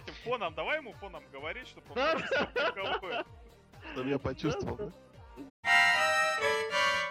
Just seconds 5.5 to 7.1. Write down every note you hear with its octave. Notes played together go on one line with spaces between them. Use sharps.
F5 G5 A#5 B5 E6 F6
D#5 G5 E6
A4 D5 B5 G#6
C#5 D5 B5 C#6 F6 G6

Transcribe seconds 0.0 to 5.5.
этим фоном, давай ему фоном говорить, чтобы он почувствовал, это. Чтобы я почувствовал, да?